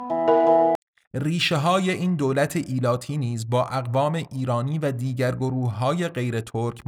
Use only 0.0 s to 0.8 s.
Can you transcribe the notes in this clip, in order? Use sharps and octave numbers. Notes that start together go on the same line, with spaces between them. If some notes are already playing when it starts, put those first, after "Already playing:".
Already playing: B3
E3
E3 A#4
E3